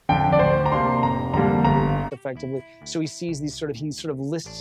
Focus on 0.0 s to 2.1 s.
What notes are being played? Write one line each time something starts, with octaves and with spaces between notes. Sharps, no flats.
F2 D3 G5
D5
D2 C5
A#5
C3 A#3 D4 C6
F1 A#5
F2 D3 G3 A#3 A#5
G1 A#5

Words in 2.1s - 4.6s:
effectively. So he sees these sort of, he sort of lists